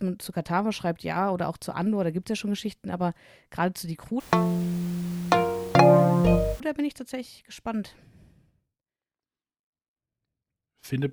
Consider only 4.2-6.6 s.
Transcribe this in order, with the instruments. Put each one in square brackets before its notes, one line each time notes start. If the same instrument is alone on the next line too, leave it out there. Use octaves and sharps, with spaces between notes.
[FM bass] F3 [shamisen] A3
[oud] F#2 A#4 [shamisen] F4
[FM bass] C#3 [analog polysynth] F3 [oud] D4 [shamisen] F5 G#5
[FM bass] G1 [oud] A#4 D#5